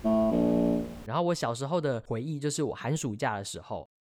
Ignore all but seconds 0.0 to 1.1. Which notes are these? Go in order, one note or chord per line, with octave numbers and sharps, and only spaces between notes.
A2
A#1